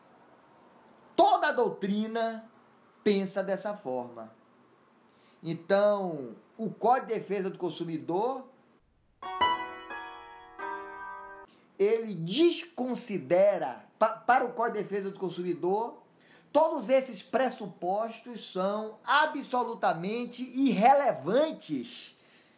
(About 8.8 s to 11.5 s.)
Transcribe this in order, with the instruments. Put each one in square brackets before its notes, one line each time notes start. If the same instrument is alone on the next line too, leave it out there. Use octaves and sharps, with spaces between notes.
[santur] F#4 A#5 C#6
[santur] E4 B4 [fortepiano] B5
[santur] A#4 D5 G#5
G3 D#4 G4